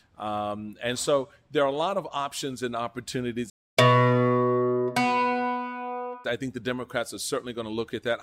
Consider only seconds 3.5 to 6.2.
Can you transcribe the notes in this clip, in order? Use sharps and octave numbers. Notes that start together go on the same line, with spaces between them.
B2
B3